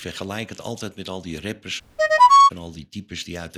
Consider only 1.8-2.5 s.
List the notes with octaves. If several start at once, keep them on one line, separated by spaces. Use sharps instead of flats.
D#5
D#5
B5
C#6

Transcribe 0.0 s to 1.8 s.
vergelijk het altijd met al die rappers